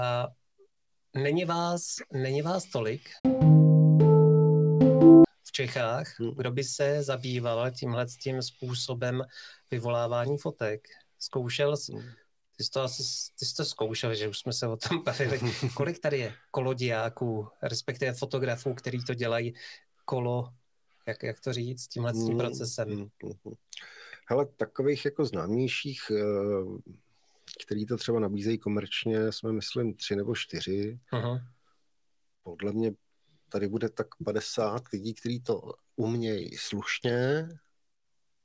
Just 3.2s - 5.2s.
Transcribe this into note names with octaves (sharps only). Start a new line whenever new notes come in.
C4
D#3
A4
C4
E4